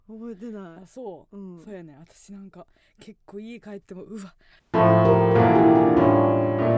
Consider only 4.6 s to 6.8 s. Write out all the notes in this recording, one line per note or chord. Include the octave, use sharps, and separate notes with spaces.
A2 F3 A3 F4 A4
G4 A#4
A#4
E1 E2 E3 A#3 F4 A4
E4 G4
D4 F4
A2 G3 C#4 D4 F4
A#2 A3 D4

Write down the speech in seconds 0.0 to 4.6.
覚えてなあそう、いうん。そうやね。私なんか結構家帰ってもうわ